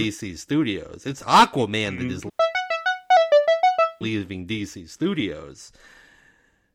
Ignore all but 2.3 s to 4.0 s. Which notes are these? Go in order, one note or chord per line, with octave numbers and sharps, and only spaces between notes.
E5
F#5
E5
F#5
F#5
E5
D5
E5
F#5
E5